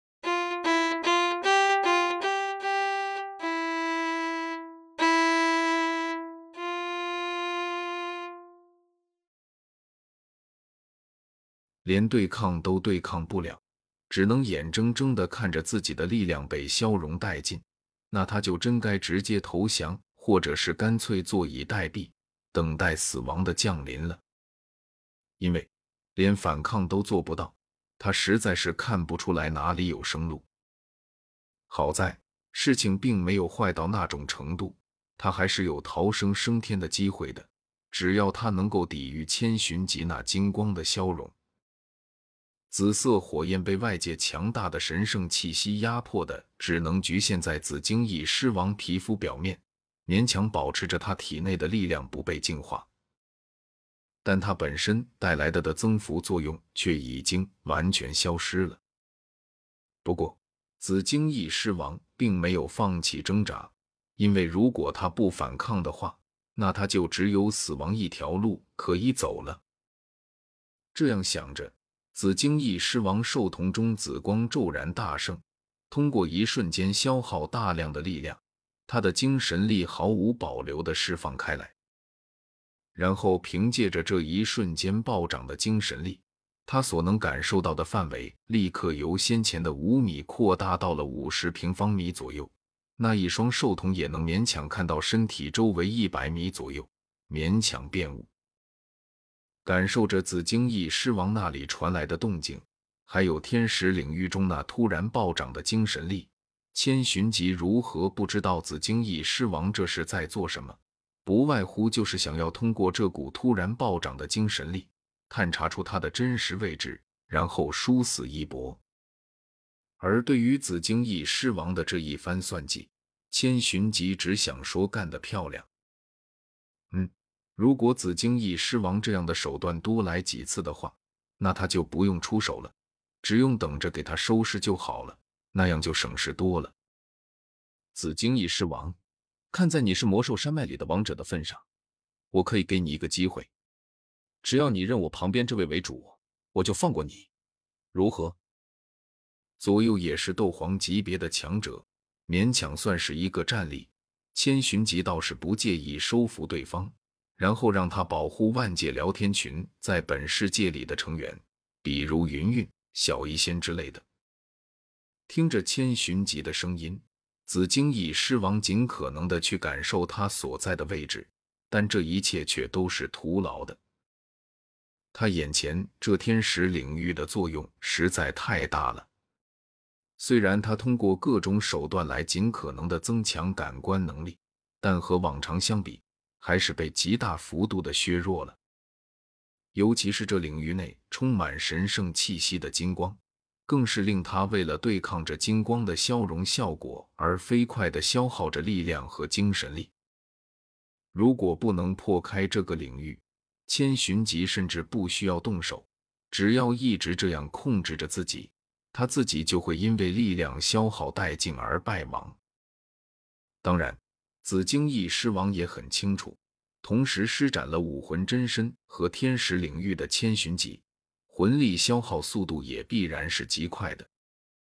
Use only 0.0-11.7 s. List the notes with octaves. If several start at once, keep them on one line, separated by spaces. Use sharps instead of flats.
F4
E4
F4
G4
F4
G4
G4
E4
E4
F4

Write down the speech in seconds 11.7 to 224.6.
连对抗都对抗不了，只能眼睁睁的看着自己的力量被消融殆尽，那他就真该直接投降，或者是干脆坐以待毙，等待死亡的降临了。因为连反抗都做不到。他实在是看不出来哪里有生路。好在事情并没有坏到那种程度，他还是有逃生升天的机会的。只要他能够抵御千寻疾那金光的消融，紫色火焰被外界强大的神圣气息压迫的，只能局限在紫荆翼狮王皮肤表面，勉强保持着他体内的力量不被净化。但它本身带来的的增幅作用却已经完全消失了。不过，紫荆翼狮王并没有放弃挣扎，因为如果他不反抗的话，那他就只有死亡一条路可以走了。这样想着，紫荆翼狮王兽瞳中紫光骤然大盛，通过一瞬间消耗大量的力量，他的精神力毫无保留的释放开来。然后凭借着这一瞬间暴涨的精神力，他所能感受到的范围立刻由先前的五米扩大到了五十平方米左右。那一双兽瞳也能勉强看到身体周围一百米左右，勉强辨物。感受着紫荆翼狮王那里传来的动静，还有天使领域中那突然暴涨的精神力，千寻疾如何不知道紫荆翼狮王这是在做什么？不外乎就是想要通过这股突然暴涨的精神力，探查出他的真实位置，然后殊死一搏。而对于紫荆翼狮王的这一番算计，千寻疾只想说干得漂亮。嗯，如果紫荆翼狮王这样的手段多来几次的话，那他就不用出手了，只用等着给他收拾就好了，那样就省事多了。紫荆翼狮王。看在你是魔兽山脉里的王者的份上，我可以给你一个机会，只要你认我旁边这位为主，我就放过你，如何？左右也是斗皇级别的强者，勉强算是一个战力。千寻疾倒是不介意收服对方，然后让他保护万界聊天群在本世界里的成员，比如云云、小医仙之类的。听着千寻疾的声音。紫荆翼狮王尽可能的去感受他所在的位置，但这一切却都是徒劳的。他眼前这天使领域的作用实在太大了。虽然他通过各种手段来尽可能的增强感官能力，但和往常相比，还是被极大幅度的削弱了。尤其是这领域内充满神圣气息的金光。更是令他为了对抗着金光的消融效果而飞快地消耗着力量和精神力。如果不能破开这个领域，千寻疾甚至不需要动手，只要一直这样控制着自己，他自己就会因为力量消耗殆尽而败亡。当然，紫荆翼狮王也很清楚，同时施展了武魂真身和天使领域的千寻疾。魂力消耗速度也必然是极快的，